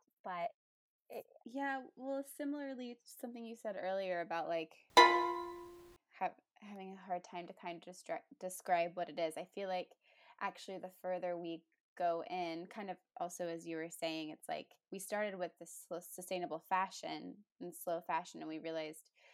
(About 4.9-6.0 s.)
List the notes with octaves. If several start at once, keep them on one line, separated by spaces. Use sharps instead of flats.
F4 B5